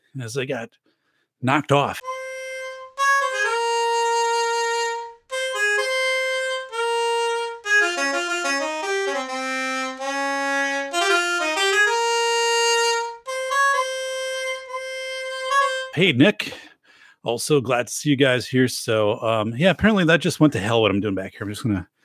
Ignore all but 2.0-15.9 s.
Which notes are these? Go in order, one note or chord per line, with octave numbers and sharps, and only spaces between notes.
C5
C#5
C5
G#4
A#4
C5
G#4
C5
A#4
G#4
F4
C#4
F4
F4
C#4
D#4
G4
C#4
C4
C4
C#4
F4
G4
F4
D#4
G4
G#4
A#4
C5
C#5
C5
C5
C#5
C5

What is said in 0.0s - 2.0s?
as I got knocked off.